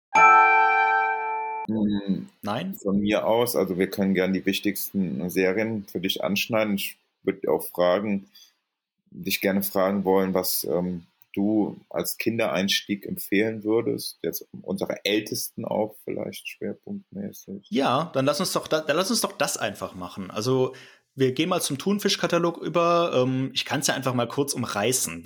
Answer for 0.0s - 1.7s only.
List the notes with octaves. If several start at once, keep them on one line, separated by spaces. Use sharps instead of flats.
A4 E5 F#5 G5 A5 D7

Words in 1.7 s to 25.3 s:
Mhm. Nein? Von mir aus, also wir können gerne die wichtigsten Serien für dich anschneiden. Ich würde auch fragen, dich gerne fragen wollen, was ähm, du als Kindereinstieg empfehlen würdest, jetzt unsere Ältesten auch vielleicht schwerpunktmäßig. Ja, dann lass uns doch, da, dann lass uns doch das einfach machen. Also wir gehen mal zum Thunfischkatalog über. Ähm, ich kann es ja einfach mal kurz umreißen.